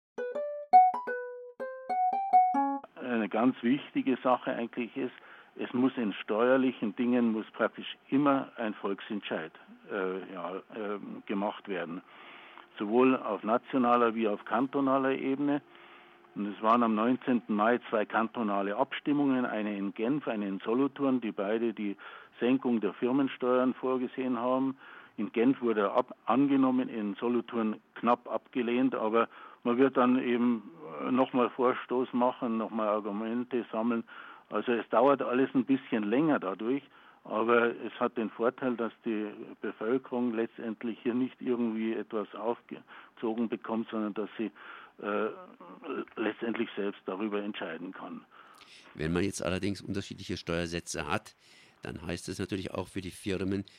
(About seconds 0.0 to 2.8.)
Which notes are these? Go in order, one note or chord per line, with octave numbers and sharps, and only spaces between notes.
B4
D5
F#5
B5
B4
C5
F#5
G5
F#5
C#4